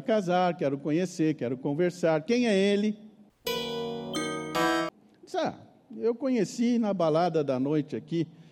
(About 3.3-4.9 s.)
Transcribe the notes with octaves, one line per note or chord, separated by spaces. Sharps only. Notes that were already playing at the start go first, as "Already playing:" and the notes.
F#2 D#3 A#3 A#4 B4
D#4 D#6 G7
E3 D#5 F#5 G6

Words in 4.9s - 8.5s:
Diz, ah, eu conheci na balada da noite aqui